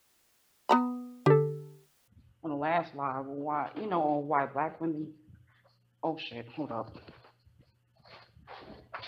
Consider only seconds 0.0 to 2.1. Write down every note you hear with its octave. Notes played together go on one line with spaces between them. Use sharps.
B3 A#5 B5
D3 G4 A4